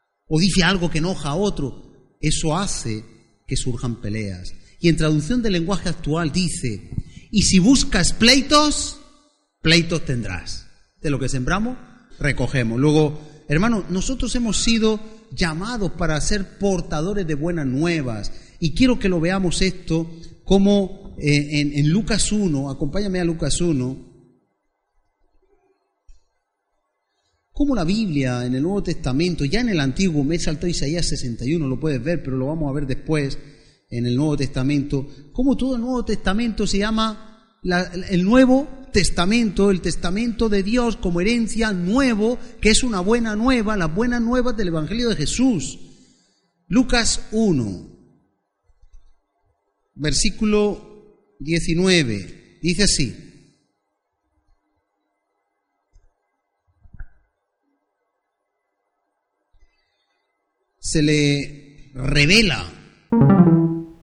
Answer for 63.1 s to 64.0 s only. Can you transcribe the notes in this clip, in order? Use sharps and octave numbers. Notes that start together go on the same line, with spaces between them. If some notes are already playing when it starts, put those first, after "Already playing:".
A#3
C#3
G3
F3
E3